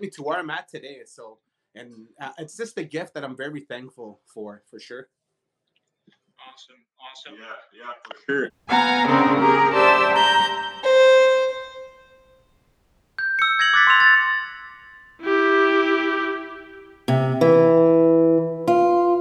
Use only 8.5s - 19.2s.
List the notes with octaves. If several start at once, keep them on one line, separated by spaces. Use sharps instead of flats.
B3 F5 F#5 G#5 A#5
C#3 C4 D4 G#4 A#4
G4 G#4 A#4 A#5
G4 C5 D5 E5 A5 E6
A#5 G6
C5
G6
E6 C#7
G#6 A#6 C#7 F#7
D6 F#6 A6 B6
C6 E6 F7
A6
E4 G4
C3
E3
F4